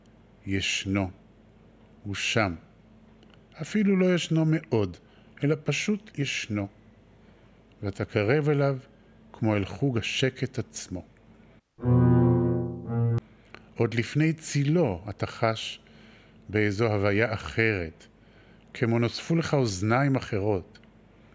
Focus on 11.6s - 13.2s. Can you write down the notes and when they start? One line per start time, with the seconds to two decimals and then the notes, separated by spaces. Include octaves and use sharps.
11.81 F2 B2
12.85 A#2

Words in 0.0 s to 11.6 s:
ישנו, הוא שם. אפילו לא ישנו מאוד, אלא פשוט ישנו. ואתה קרב אליו כמו אל חוג השקט עצמו.